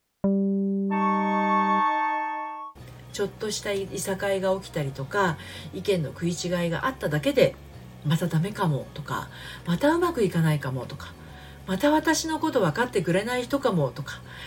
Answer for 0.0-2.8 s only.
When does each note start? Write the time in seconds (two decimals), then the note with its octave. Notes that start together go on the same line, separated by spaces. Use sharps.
0.24 G3
0.91 D#4 A5 C#6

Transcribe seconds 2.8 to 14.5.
ちょっとしたいさかいが起きたりとか意見の食い違いがあっただけでまたダメかもとかまたうまくいかないかもとかまた私のこと分かってくれない人かもとか